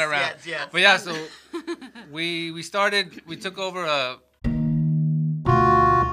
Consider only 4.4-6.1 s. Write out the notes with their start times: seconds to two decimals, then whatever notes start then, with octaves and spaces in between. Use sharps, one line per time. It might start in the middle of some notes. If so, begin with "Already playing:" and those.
4.44 D#3 A#3
5.46 D2 B2 F4 F#4